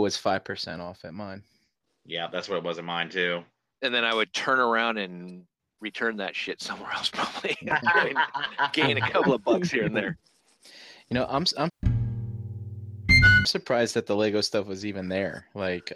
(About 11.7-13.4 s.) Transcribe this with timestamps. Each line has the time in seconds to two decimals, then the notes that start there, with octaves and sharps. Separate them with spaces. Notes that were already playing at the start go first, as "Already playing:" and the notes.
11.83 G2 A#2
13.09 F1 B2 C7
13.22 G2 C#3 F#6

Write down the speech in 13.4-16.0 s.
surprised that the Lego stuff was even there. Like